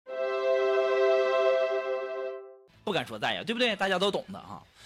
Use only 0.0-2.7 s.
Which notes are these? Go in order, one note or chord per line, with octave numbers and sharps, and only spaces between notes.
G4 C5 E5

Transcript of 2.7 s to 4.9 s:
不敢说在呀，对不对？大家都懂的哈。